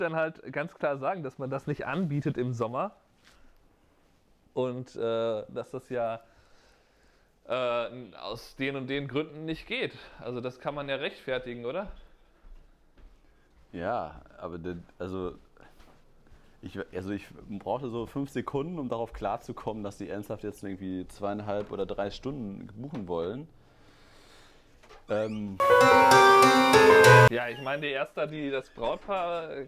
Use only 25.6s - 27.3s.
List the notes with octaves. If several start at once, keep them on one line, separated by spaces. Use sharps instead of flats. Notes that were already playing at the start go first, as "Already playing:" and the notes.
Already playing: C#5
B4
C4
A#4
G4
C4
G#3 A4
C5
B2 B4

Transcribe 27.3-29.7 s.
ja, ich meine, die Erste, die das Brautpaar äh,